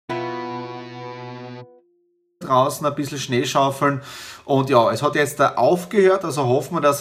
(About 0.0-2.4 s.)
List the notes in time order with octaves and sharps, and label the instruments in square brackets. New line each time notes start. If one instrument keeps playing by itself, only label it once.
[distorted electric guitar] B2 [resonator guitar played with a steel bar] B3 E4 B4 [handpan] F4